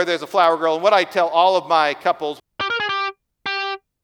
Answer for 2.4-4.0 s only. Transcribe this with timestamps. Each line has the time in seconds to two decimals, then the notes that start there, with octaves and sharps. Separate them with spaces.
2.61 G4
2.70 A#4
2.80 G#4
2.89 G4
3.46 G4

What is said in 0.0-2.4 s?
there's a flower girl, and what I tell all of my couples